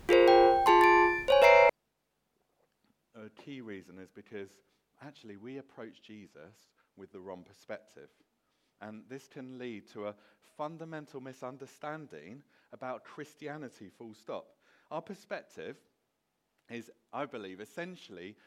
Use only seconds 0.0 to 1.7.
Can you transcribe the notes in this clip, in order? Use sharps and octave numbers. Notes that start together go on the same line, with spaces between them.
F4 G#4 A#4 C5
G5
F4 G#4 A5 C6
A6 D7
C5 C#5 G#5
B4 E5 A#5 C7 D7